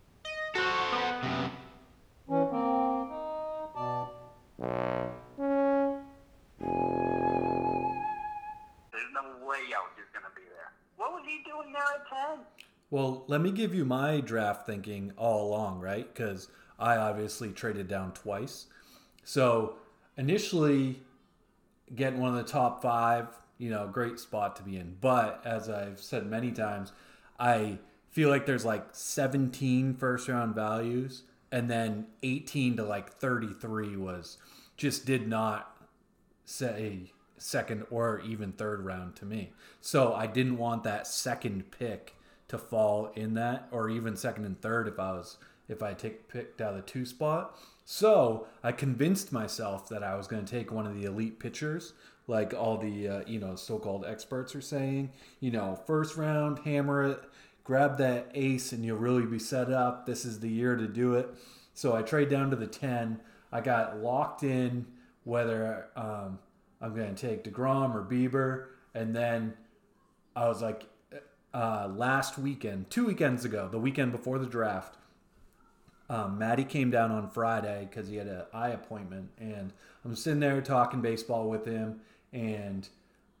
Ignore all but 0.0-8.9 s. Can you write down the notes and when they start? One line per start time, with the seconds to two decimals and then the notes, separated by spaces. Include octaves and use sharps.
0.25 D#5
0.55 F#4 A4 C5
0.92 B3
1.23 F#2 C3
2.29 E3 C#4
2.51 A#3 C4
3.09 D#4
3.76 B2 D5 A5
4.59 B1
5.39 C#4
6.60 F1 G#5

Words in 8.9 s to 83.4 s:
There's no way Yelich is going to be there. What was he doing there at ten? Well, let me give you my draft thinking all along, right? Because I obviously traded down twice. So initially, getting one of the top five, you know, great spot to be in. But as I've said many times, I feel like there's like 17 first round values, and then 18 to like 33 was just did not say second or even third round to me. So I didn't want that second pick to fall in that, or even second and third if I was if I take picked out of the two spot. So I convinced myself that I was going to take one of the elite pitchers, like all the uh, you know so-called experts are saying. You know, first round, hammer it, grab that ace, and you'll really be set up. This is the year to do it. So I trade down to the ten. I got locked in whether um, I'm going to take Degrom or Bieber, and then I was like, uh, last weekend, two weekends ago, the weekend before the draft, um, Maddie came down on Friday because he had an eye appointment, and I'm sitting there talking baseball with him, and